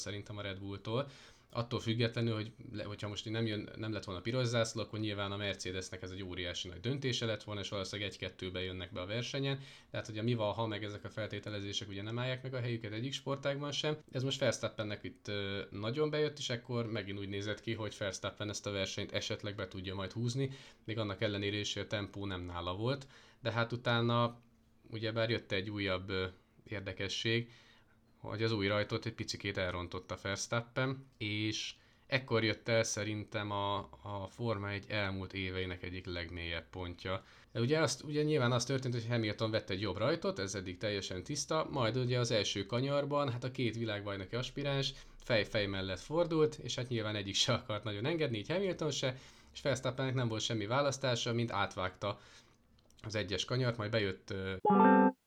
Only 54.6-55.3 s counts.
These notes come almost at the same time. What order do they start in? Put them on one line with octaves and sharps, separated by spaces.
G#4 G3 B3 A4 C4